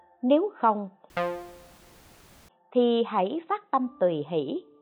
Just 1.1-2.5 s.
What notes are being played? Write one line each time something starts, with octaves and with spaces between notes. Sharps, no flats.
F3